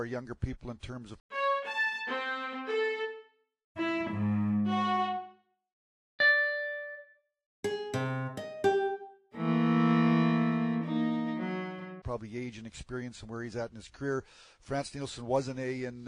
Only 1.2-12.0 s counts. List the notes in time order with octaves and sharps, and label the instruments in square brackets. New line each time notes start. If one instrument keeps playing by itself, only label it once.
[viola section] C#5
A5
C4
A4
[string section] E4
G#2
F#4
[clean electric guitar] D5
[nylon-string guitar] G#4
C3
D#5
G4
[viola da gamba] E3 A3 A#3
A#3 D#4
F#3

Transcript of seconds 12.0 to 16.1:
probably age and experience and where he's at in his career. Frans Nielsen was an A in